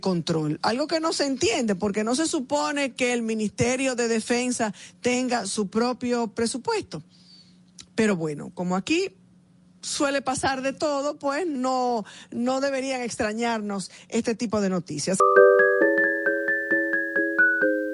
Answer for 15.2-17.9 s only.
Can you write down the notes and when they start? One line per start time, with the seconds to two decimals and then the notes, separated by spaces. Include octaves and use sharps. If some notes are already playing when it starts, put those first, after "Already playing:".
Already playing: G4 B4 D5 D6 D#6
15.36 G4 B4 D5 G6
15.59 G#6
15.81 E4 G#4 C#5 A6
15.98 A6
16.04 G#6
16.26 E4 G#4 C#5 G6
16.48 A6
16.71 E4 G#4 C#5 A6
16.93 G#6
17.16 E4 G#4 C#5 G#6
17.39 F#6
17.62 D#4 G#4 C5 G6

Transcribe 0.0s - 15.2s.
control. Algo que no se entiende porque no se supone que el Ministerio de Defensa tenga su propio presupuesto. Pero bueno, como aquí suele pasar de todo, pues no, no deberían extrañarnos este tipo de noticias.